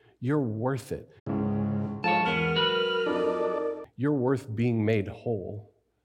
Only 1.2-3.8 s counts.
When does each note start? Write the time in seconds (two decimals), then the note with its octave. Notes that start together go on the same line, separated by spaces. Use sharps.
1.26 C#2 G#2 C#3 E4
2.04 G#2 F3 A4 C#5 F5 A5
2.25 E2 B3 A#4 F6
2.56 F#3 B4
3.06 F2 F3 D#4 A4 D5